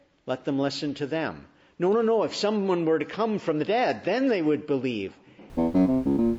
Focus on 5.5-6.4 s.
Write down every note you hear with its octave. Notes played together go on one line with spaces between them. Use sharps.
E2
F#2
C3
C#2
A#2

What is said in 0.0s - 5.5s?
Let them listen to them. No, no, no. If someone were to come from the dead, then they would believe.